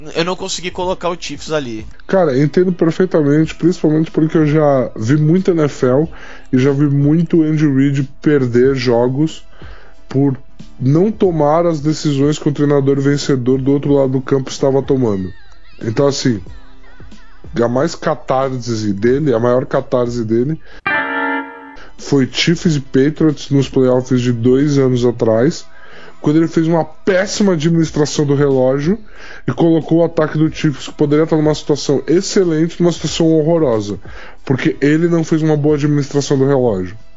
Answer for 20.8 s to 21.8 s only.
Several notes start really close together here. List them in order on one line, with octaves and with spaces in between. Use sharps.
G4 D4 E4 C#4 A#4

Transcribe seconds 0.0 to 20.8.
eu não consegui colocar o Chiefs ali. Cara, entendo perfeitamente, principalmente porque eu já vi muito NFL e já vi muito Andy Reid perder jogos por não tomar as decisões que o treinador vencedor do outro lado do campo estava tomando. Então, assim, a mais catarse dele, a maior catarse dele,